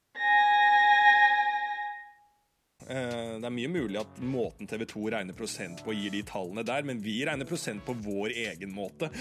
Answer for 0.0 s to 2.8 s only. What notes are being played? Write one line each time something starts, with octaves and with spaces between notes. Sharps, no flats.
G#5 A#6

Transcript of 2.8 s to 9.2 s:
Eh, det er mye mulig at måten TV 2 regner prosent på, gir de tallene der, men vi regner prosent på vår egen måte.